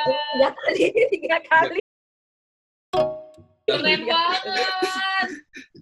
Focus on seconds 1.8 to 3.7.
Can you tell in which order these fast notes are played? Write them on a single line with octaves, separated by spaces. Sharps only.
F#4 D#4 C#4